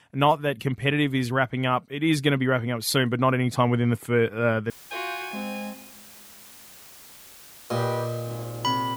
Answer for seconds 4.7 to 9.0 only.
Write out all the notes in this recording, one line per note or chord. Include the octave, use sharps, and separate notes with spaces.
F4 F#4 G#5 G6
G#3 C4
A#2 G4 B4 D#5
G#1
C3 B5